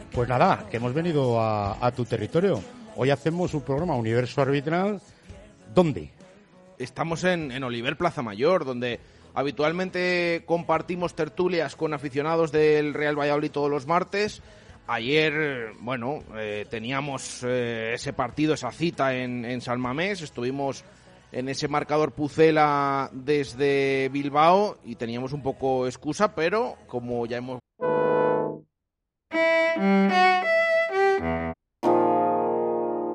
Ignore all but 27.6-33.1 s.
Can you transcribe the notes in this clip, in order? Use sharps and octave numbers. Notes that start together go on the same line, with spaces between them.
G#1 D#2 A3 A4 B4
E4
G3
F#4
E5
G4
E2
A#2 D#3 F3 G#4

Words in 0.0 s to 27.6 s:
Pues nada, que hemos venido a, a tu territorio. Hoy hacemos un programa Universo Arbitral. ¿Dónde? Estamos en, en Oliver Plaza Mayor, donde habitualmente compartimos tertulias con aficionados del Real Valladolid todos los martes. Ayer, bueno, eh, teníamos eh, ese partido, esa cita en, en San Mamés. Estuvimos en ese marcador Pucela desde Bilbao y teníamos un poco excusa, pero como ya hemos